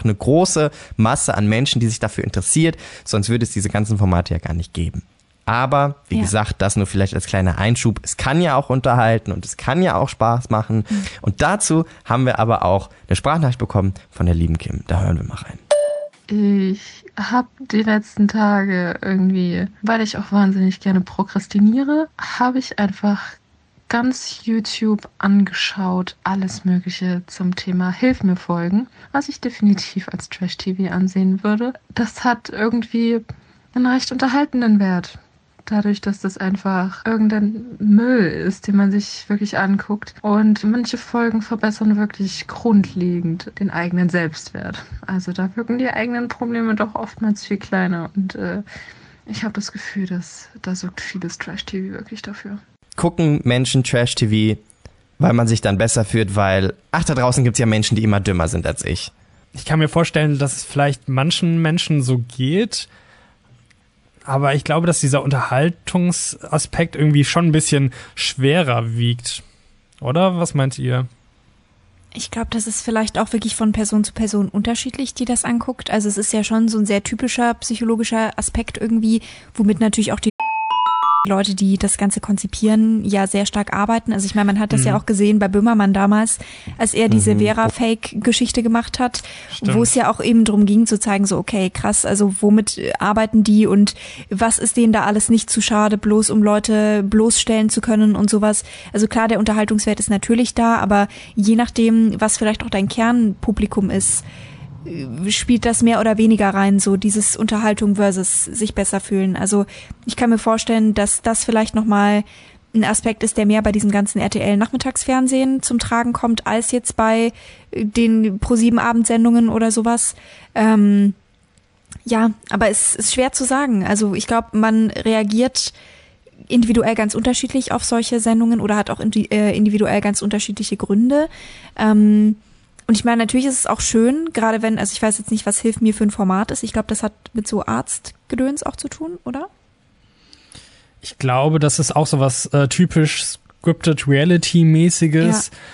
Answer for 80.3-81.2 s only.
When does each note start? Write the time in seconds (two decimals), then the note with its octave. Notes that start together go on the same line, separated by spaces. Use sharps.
80.40 A5
80.71 B5
80.86 E6
81.03 D6